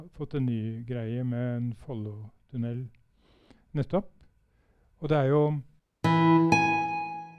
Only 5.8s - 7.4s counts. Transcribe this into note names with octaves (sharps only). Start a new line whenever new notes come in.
E3
G#5